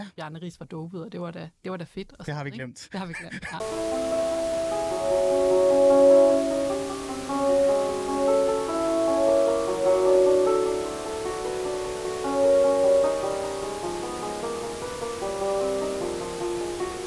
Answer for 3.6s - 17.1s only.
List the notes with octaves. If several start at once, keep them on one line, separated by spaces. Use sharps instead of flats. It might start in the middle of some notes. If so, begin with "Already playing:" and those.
Already playing: A3 G4 E5
E4
C4
E5
E4
E4
G#4
F#3
F#3
C#4
F#3
C#4
C#4
E4
C#4
D#4
G4
G4
C4
C#4
F#4
G#3
G#3
C#4
A4
A4
E4
E4
C#4
A#3
A#3
F#3
F#3
D4
D4
A4
D4
C5
A4
F#4
B4
D4
B4
F#4
C#4
A#4
C#4
G3
D#4
G3
D#4
G#3
F3
B3
G#3
A#3
A#3
B4
A#3
G3
G3
C4
D#4
F3
F3
F3
G#3
F#4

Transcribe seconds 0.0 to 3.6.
at Bjarne Ries var dopet, og det var da, det var da fedt. Og Det har sådan, vi ikke? glemt. Det har vi glemt,